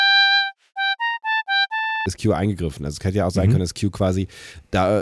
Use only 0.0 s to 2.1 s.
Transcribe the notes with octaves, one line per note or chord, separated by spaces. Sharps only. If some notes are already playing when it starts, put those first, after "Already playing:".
Already playing: G5
G5
A#5
A5
G5
A5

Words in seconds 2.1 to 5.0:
ist Q eingegriffen? Also es hätte ja auch sein mhm. können, dass Q quasi da